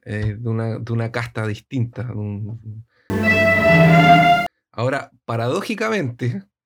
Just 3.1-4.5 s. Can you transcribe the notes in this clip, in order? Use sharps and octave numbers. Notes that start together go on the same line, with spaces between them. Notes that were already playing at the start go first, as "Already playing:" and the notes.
Already playing: G2 F3 A3
E5
E2 D3 G3 D4 E5
F5